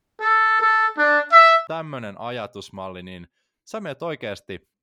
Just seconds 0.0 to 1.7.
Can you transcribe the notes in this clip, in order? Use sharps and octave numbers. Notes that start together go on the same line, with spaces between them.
A4
A4
D4
E5